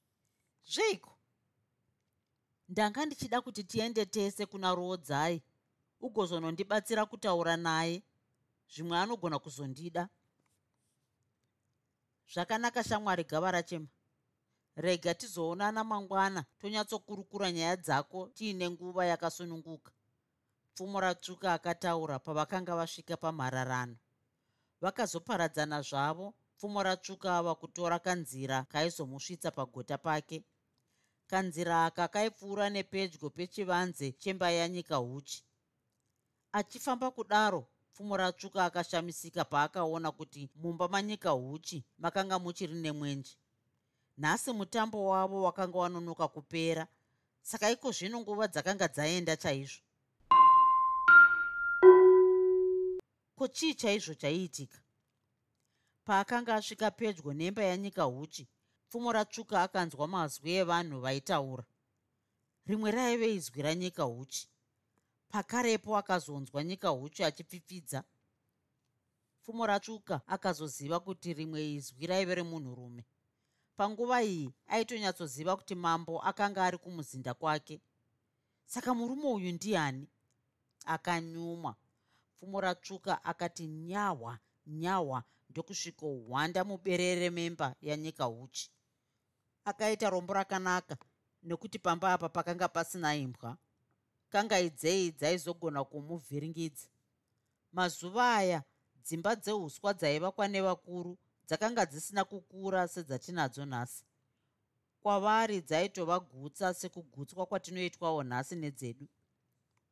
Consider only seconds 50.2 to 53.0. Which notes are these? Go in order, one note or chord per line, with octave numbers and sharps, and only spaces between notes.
C6
F6
F#4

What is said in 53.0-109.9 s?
ko chii chaizvo chaiitika. Paakanga asvika pedyo nemba yanyika huchi pfumo ratsvuka akanzwa mazwi evanhu vaitaura. Rimwe raive izwi ranyika huchi. Pakarepo akazonzwa nyika huchi achipfipfidza pfumo ratsvuka akazoziva kuti rimwe izwi raive remunhurume. Panguva iyi aitonyatsoziva kuti mambo akanga ari kumuzinda kwake. Saka murume uyu ndiani? Akanyumwa pfumo ratsvuka akati nyahwa nyahwa ndokusvikohwanda muberere memba yanyika huchi akaita rombo rakanaka nekuti pamba apa pakanga pasina imbwa. Kangaidzei dzaizogona kumuvhiringidza. Mazuva aya dzimba dzeuswa dzaivakwa nevakuru dzakanga dzisina kukura sedzatinadzo nhasi. Kwavari dzaitova gutsa sekugutswa kwatinoitwawo nhasi nedzedu